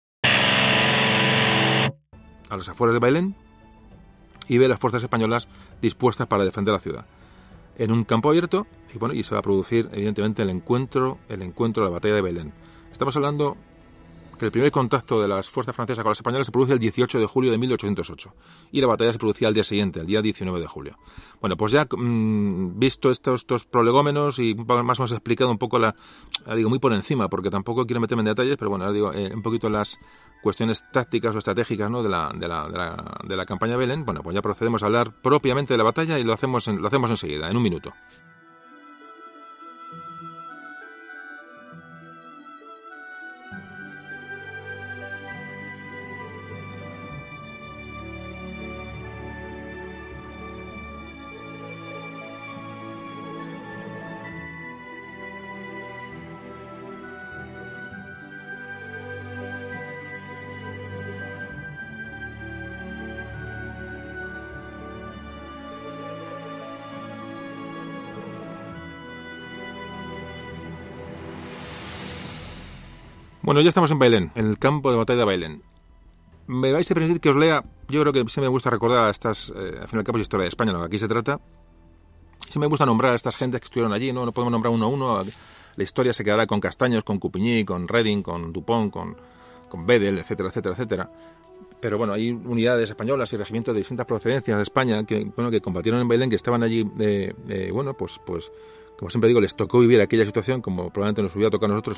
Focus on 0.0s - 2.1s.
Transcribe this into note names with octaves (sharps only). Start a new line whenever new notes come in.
C2 A2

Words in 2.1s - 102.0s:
a las afueras de Bailén y ve las fuerzas españolas dispuestas para defender la ciudad en un campo abierto y bueno y se va a producir evidentemente el encuentro el encuentro de la batalla de Belén. Estamos hablando que el primer contacto de las fuerzas francesas con las españolas se produce el 18 de julio de 1808 y la batalla se producía al día siguiente, el día 19 de julio. Bueno, pues ya mmm, visto estos, estos prolegómenos y más o menos explicado un poco la, digo muy por encima, porque tampoco quiero meterme en detalles, pero bueno, digo eh, un poquito las cuestiones tácticas o estratégicas ¿no? de, la, de, la, de, la, de la campaña Belén, bueno, pues ya procedemos a hablar propiamente de la batalla y lo hacemos, en, lo hacemos enseguida, en un minuto. Bueno, ya estamos en Bailén, en el campo de batalla de Bailén. Me vais a permitir que os lea, yo creo que sí me gusta recordar a estas, eh, al fin y al cabo es historia de España, lo que aquí se trata. Sí me gusta nombrar a estas gentes que estuvieron allí, ¿no? No podemos nombrar uno a uno. La historia se quedará con Castaños, con Coupigny, con Redding, con Dupont, con, con Bedel, etcétera, etcétera, etcétera. Pero bueno, hay unidades españolas y regimientos de distintas procedencias de España que, bueno, que combatieron en Bailén, que estaban allí, eh, eh, bueno, pues, pues, como siempre digo, les tocó vivir aquella situación como probablemente nos hubiera tocado a nosotros